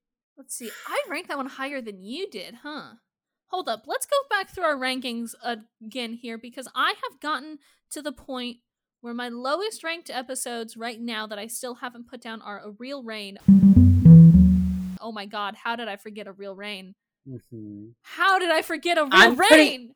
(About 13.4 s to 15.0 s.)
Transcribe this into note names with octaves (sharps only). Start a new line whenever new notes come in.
G3
G3
F#2 B3
E3
D#2 F#3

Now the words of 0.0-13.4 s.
Let's see. I ranked that one higher than you did, huh? Hold up. Let's go back through our rankings again here because I have gotten to the point where my lowest ranked episodes right now that I still haven't put down are A Real Rain.